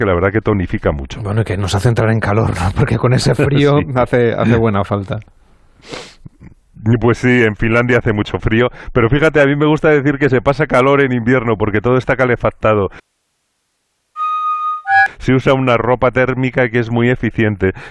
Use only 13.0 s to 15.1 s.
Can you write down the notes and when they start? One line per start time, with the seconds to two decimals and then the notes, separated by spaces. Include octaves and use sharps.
14.16 D#6
14.87 G5 F#6 G#6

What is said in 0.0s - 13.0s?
que la verdad que tonifica mucho. Bueno, y que nos hace entrar en calor, porque con ese frío hace, hace buena falta. Pues sí, en Finlandia hace mucho frío, pero fíjate, a mí me gusta decir que se pasa calor en invierno porque todo está calefactado.